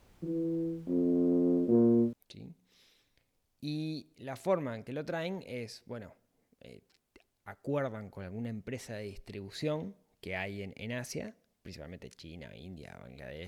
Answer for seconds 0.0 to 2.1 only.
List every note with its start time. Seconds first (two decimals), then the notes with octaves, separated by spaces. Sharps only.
0.23 E3
0.87 F2
1.68 A#2